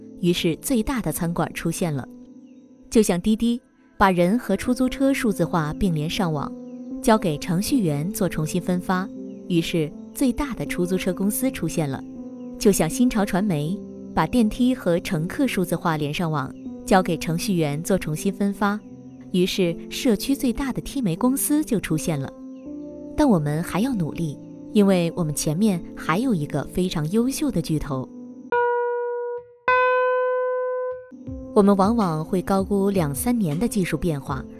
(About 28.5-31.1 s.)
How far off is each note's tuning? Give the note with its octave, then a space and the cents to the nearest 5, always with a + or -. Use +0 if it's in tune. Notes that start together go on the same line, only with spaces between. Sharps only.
B4 -40
B4 +40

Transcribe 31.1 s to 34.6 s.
我们往往会高估两三年的技术变化，